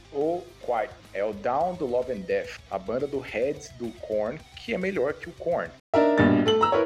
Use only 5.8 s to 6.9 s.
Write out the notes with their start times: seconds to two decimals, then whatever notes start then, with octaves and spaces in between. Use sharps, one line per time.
5.94 D4 D#4 A#4 E5
6.18 A#1 G2 B2 D4 A6
6.46 A3 A4 F#7
6.61 A#5 E6
6.72 E4 A#4 B4 C#5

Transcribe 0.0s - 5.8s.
O Quiet é o Down do Love and Death, a banda do Heads do Korn, que é melhor que o Korn.